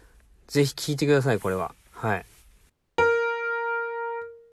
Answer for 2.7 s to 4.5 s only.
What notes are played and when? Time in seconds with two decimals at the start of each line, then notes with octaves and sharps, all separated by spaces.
2.98 A#4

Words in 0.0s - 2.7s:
ぜひ聞いてください、これは。はい。